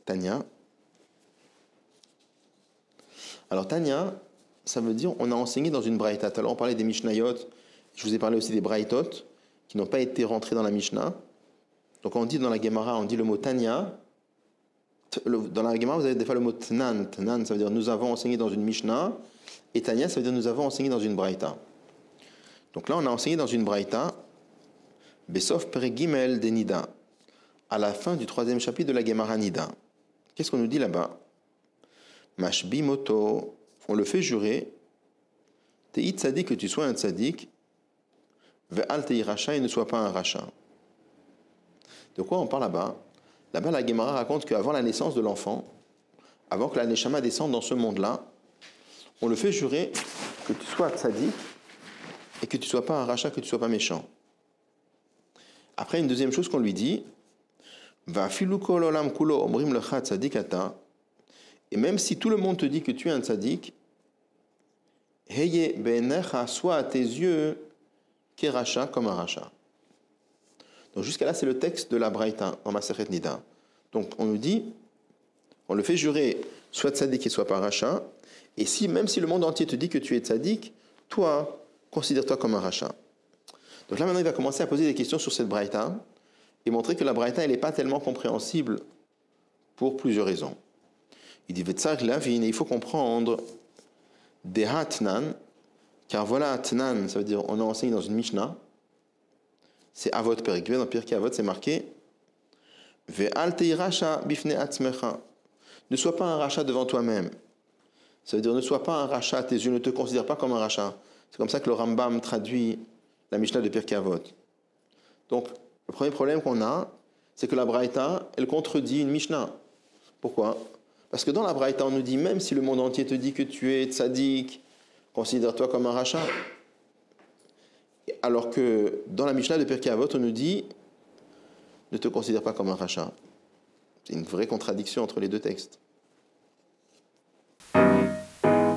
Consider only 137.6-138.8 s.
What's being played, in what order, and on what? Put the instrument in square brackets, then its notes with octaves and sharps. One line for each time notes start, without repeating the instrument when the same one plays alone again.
[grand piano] F#2 D#3 G3 B3 D#5
G#2 E3 G#3 B3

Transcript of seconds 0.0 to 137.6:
Tanya. Alors Tanya, ça veut dire on a enseigné dans une braïta. Alors on parlait des Mishnayot. Je vous ai parlé aussi des braïtot qui n'ont pas été rentrés dans la Mishnah. Donc on dit dans la Gemara, on dit le mot Tanya. Dans la Gemara, vous avez des fois le mot Tnan. Tnan, ça veut dire nous avons enseigné dans une Mishnah. Et Tanya, ça veut dire nous avons enseigné dans une braïta. Donc là, on a enseigné dans une braïta, Besof Peregimel de Nida, à la fin du troisième chapitre de la Gemara Nida. Qu'est-ce qu'on nous dit là-bas? Mashbi Moto, on le fait jurer, Tei tzadik, que tu sois un tzadik, Ve'al racha, et ne sois pas un rachat. De quoi on parle là-bas? Là-bas, la Gemara raconte qu'avant la naissance de l'enfant, avant que la Neshama descende dans ce monde-là, on le fait jurer que tu sois tzaddik et que tu sois pas un rachat, que tu sois pas méchant. Après, une deuxième chose qu'on lui dit, va olam kulo omrim tzaddikata, et même si tout le monde te dit que tu es un tzaddik, heye be'enecha, soit à tes yeux, rachat comme un rachat. Donc jusqu'à là, c'est le texte de la Braïta en Maseret Nida. Donc on nous dit, on le fait jurer soit tzaddik et soit pas rachat, et si, même si le monde entier te dit que tu es tzaddik, toi, considère-toi comme un rachat. Donc là, maintenant, il va commencer à poser des questions sur cette braïta et montrer que la braïta, elle n'est pas tellement compréhensible pour plusieurs raisons. Il dit, il faut comprendre des hatnan, car voilà hatnan, ça veut dire, on a enseigné dans une Mishnah, c'est Avot Perikve, dans Pirkei Avot, c'est marqué, bifne Ne sois pas un rachat devant toi-même. Ça veut dire ne sois pas un rachat, tes yeux ne te considèrent pas comme un rachat. C'est comme ça que le Rambam traduit la Mishnah de Pirkei Avot. Donc, le premier problème qu'on a, c'est que la Braïta, elle contredit une Mishnah. Pourquoi? Parce que dans la Braïta, on nous dit, même si le monde entier te dit que tu es tzaddik, considère-toi comme un rachat. Alors que dans la Mishnah de Pirkei Avot, on nous dit, ne te considère pas comme un rachat. C'est une vraie contradiction entre les deux textes.